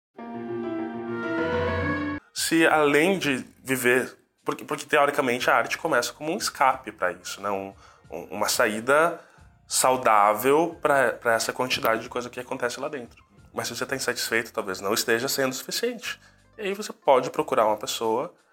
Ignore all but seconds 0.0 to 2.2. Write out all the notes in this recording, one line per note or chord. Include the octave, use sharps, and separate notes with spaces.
A#3 G4
A#2
A#2
E4
A#3
A#2
A#2 A#4
E4
F#2 B4
F#1
F#1 C#5
D3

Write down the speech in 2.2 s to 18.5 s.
se além de viver. Porque, porque teoricamente a arte começa como um escape para isso, né? Um, um, uma saída saudável para essa quantidade de coisa que acontece lá dentro. Mas se você está insatisfeito, talvez não esteja sendo suficiente. E aí você pode procurar uma pessoa